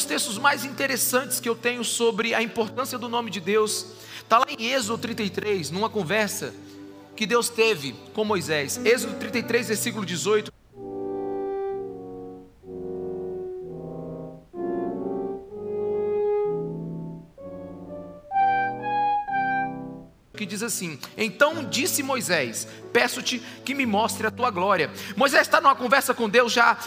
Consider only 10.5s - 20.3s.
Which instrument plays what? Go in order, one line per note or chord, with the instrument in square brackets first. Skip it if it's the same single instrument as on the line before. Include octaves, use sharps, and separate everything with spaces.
[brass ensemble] A#2 F#3 B3 D4 G4
A#2 F#3 A#3 C#4
F2 C3 D#3 G3 A#3 F#4
E2 C3 D#3
C2 A#2 F#3 A3 C#4 F4
G4
G#2 D#3 F#3 A3 G#4
D2 C3 E3 A3 D4
F#2 D3 F3 C#5
D5
B2 G#3 B3 D4 G5
G#5
C3 E3 G3 G5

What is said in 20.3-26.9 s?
que diz assim: Então disse Moisés: Peço-te que me mostre a tua glória. Moisés está numa conversa com Deus já